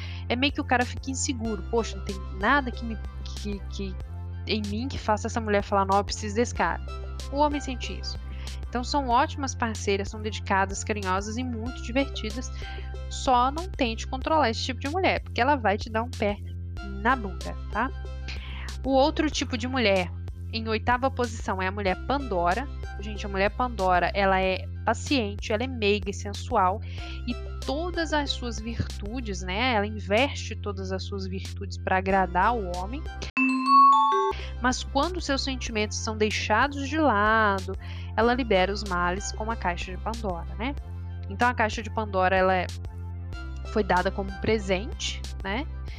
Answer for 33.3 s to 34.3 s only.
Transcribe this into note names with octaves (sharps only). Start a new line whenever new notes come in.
C4
C6
C#6
A5
G4